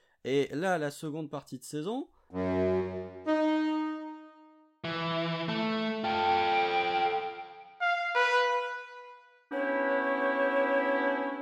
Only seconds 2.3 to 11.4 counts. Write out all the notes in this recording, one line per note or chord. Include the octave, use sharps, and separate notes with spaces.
F#2
D#4
E3
A3
F4 A4 G5
F5
B4
B3 C#4 D4 E4 G4 C#5